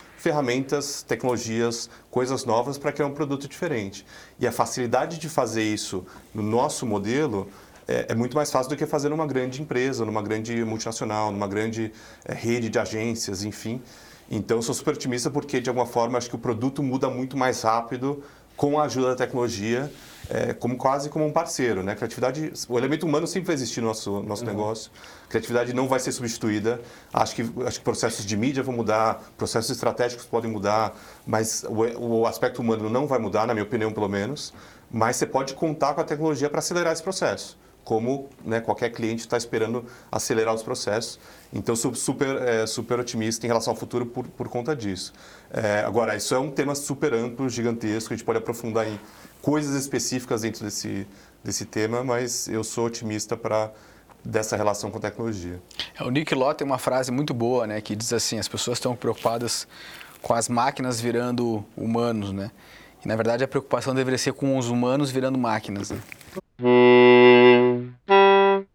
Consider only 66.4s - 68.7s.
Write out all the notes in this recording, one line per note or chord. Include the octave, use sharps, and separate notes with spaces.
B2
G3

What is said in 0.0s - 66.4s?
ferramentas, tecnologias, coisas novas para criar um produto diferente. E a facilidade de fazer isso no nosso modelo é, é, muito mais fácil do que fazer numa grande empresa, numa grande multinacional, numa grande é, rede de agências, enfim. Então, sou super otimista porque, de alguma forma, acho que o produto muda muito mais rápido com a ajuda da tecnologia, é, como quase como um parceiro. Né? Criatividade, o elemento humano sempre vai existir no nosso, nosso uhum. negócio. Criatividade não vai ser substituída. Acho que, acho que processos de mídia vão mudar, processos estratégicos podem mudar, mas o, o aspecto humano não vai mudar, na minha opinião, pelo menos. Mas você pode contar com a tecnologia para acelerar esse processo como né, qualquer cliente está esperando acelerar os processos. Então, sou super, é, super otimista em relação ao futuro por, por conta disso. É, agora, isso é um tema super amplo, gigantesco, a gente pode aprofundar em coisas específicas dentro desse, desse tema, mas eu sou otimista para dessa relação com a tecnologia. É, o Nick Lott tem uma frase muito boa, né, que diz assim, as pessoas estão preocupadas com as máquinas virando humanos, né? E, na verdade, a preocupação deveria ser com os humanos virando máquinas, né?